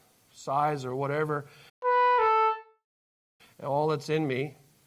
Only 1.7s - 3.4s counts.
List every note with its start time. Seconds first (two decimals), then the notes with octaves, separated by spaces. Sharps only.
1.84 B4
2.19 A4